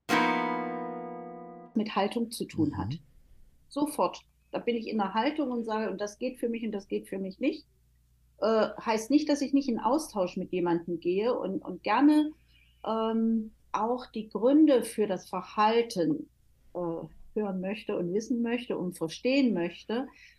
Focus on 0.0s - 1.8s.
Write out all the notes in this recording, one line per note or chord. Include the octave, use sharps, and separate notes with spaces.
F3 A#3 B3 D#4 E4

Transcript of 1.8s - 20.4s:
mit Haltung zu tun mhm. hat. Sofort. Da bin ich in der Haltung und sage, und das geht für mich und das geht für mich nicht. Äh, heißt nicht, dass ich nicht in Austausch mit jemandem gehe und, und gerne ähm, auch die Gründe für das Verhalten äh, hören möchte und wissen möchte und verstehen möchte.